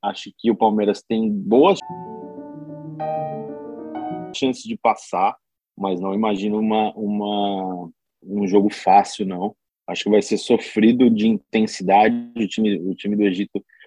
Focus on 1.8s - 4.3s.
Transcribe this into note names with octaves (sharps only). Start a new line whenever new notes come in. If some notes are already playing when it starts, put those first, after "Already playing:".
Already playing: F#5 A5
F#3
A3
D4
D4
D#3
D4
D#3
A#3 D#5 G5
D3
A3
D4
A#3
D#4
D#4 F#5
F#3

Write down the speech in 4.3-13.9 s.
chances de passar, mas não imagino uma, uma, um jogo fácil, não. Acho que vai ser sofrido de intensidade. O time, o time do Egito